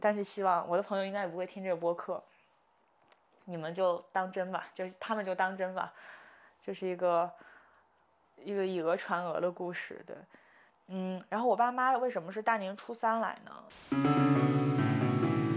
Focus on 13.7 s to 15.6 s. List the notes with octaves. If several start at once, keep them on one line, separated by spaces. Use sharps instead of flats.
C#3
D3
C#3
B2
A2
B2
E3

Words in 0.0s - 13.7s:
但是希望我的朋友应该也不会听这个播客，你们就当真吧，就他们就当真吧，这是一个一个以讹传讹的故事。对，嗯，然后我爸妈为什么是大年初三来呢？